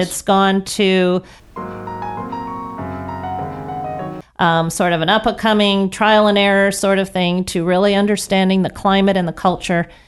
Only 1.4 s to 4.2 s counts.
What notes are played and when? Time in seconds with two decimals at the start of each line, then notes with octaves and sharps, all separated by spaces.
1.56 G#2 F#3 A#3 C6
1.87 A#5
2.02 G#5
2.17 A#2 F#3 C4 C6
2.32 A#5
2.47 C#6
2.78 F#2 C#3 F#3 C4
3.08 A#5
3.23 F#5
3.38 D#2 C#3 G#3 C4
3.68 F#5
3.84 D#5
3.99 D#3 F#3 C#5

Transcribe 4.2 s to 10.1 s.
um, sort of an up and coming trial and error sort of thing to really understanding the climate and the culture.